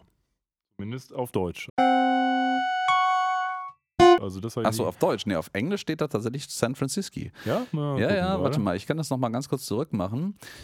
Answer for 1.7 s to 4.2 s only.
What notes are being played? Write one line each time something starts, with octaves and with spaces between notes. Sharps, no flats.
C4 F#5
C#6
F4 F#5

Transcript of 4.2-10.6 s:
Also das Achso, auf Deutsch. Nee, auf Englisch steht da tatsächlich San Francisco. Ja, Na, Ja, ja, warte mal, ich kann das nochmal ganz kurz zurück machen